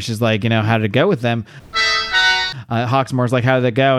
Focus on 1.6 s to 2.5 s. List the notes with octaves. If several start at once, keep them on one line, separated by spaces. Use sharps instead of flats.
A3 D#4 E5
F#4 B4 F#5 A#5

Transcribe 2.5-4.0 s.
Uh, Hawksmoor's like, how did it go?